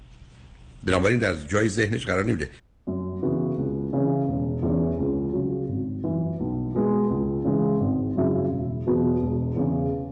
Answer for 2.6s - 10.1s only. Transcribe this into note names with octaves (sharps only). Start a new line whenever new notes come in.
F#2
C#3 E3 B3 F#4
C#2
C#3 E3 C#4
E1
E2 E3 C#4
C#2
C#3 F#3
G#1
F#2 E3
B1
B2 G#3 B3
C#2
C#3 E3 G#3
G#1
F#2 C#3 F#3 E4
E1
E2 B2 F#3 B3
E1
E2 C#3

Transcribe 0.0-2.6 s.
بنابراین در جای ذهنش قرار نمیده.